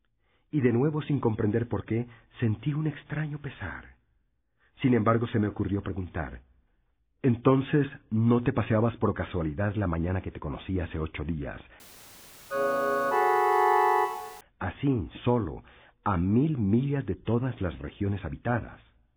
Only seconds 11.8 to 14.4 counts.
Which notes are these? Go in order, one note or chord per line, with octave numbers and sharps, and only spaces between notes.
E2 C#3 C#5 D#6 F#6
F#4 G#4 A4 A5 B5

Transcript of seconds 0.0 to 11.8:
Y de nuevo, sin comprender por qué, sentí un extraño pesar. Sin embargo, se me ocurrió preguntar, entonces, ¿no te paseabas por casualidad la mañana que te conocí hace ocho días,